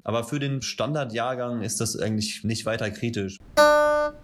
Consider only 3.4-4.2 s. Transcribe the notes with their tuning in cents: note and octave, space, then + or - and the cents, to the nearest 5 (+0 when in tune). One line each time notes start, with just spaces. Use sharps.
D4 +25